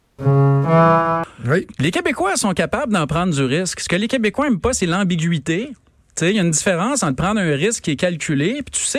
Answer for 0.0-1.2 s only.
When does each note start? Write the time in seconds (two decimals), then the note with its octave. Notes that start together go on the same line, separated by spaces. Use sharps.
0.21 C#3
0.68 E3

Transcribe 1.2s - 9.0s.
Oui. Les Québécois sont capables d'en prendre du risque. Ce que les Québécois n'aiment pas, c'est l'ambiguïté Il y a une différence entre prendre un risque qui est calculé, puis tu sais